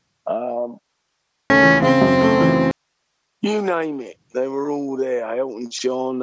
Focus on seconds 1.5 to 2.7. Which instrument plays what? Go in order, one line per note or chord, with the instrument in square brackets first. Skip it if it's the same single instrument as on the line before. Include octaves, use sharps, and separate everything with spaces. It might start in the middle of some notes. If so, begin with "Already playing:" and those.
Already playing: [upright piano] D#2 C#3 A3 [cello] C#4
[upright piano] E3
[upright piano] C#3 [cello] C4
[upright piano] F#2
A3
E3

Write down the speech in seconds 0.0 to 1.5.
um,